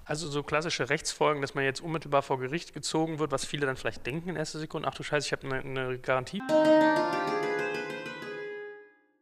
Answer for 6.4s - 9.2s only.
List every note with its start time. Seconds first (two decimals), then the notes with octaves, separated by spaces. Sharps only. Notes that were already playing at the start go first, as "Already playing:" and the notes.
Already playing: C4
6.49 D#4
6.65 D#4
6.81 D4
6.96 F4
7.13 G4
7.27 G#4
7.43 B4
7.59 C5
7.74 B4
7.90 C5
8.06 B4
8.22 G#4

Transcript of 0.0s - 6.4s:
Also so klassische Rechtsfolgen, dass man jetzt unmittelbar vor Gericht gezogen wird, was viele dann vielleicht denken in erster Sekunde, ach du Scheiße, ich habe eine, eine, Garantie